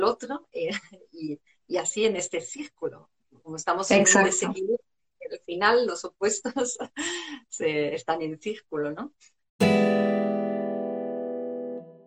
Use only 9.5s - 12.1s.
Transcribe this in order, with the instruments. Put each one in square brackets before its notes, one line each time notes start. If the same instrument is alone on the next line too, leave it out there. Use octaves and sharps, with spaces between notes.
[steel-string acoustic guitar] E3 G#3 B3 G4 D5 E5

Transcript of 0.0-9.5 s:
otro y, así en este círculo. Como estamos en un desequilibrio, al final los opuestos se, están en círculo, ¿no?